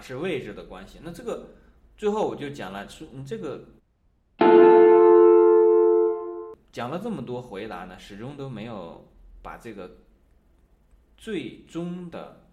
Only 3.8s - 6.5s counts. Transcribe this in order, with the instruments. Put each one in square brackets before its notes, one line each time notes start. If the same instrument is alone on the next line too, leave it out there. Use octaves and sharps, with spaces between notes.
[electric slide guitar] F4 A4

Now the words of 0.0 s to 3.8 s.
是位置的关系？”那这个最后我就讲了，说你这个